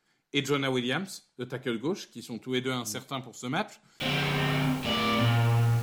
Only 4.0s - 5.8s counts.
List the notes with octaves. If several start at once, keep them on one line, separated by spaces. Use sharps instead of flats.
D3 C4
A2 D5
A#2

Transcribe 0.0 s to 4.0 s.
et Jonah Williams, le tackle gauche, qui sont tous les deux incertains pour ce match,